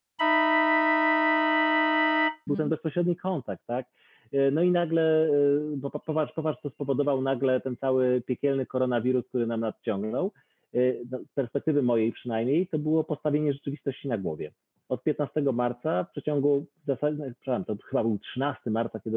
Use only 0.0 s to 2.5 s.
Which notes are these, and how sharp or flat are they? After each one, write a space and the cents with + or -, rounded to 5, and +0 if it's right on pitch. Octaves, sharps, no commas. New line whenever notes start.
D#4 -10 E5 +0 B5 +0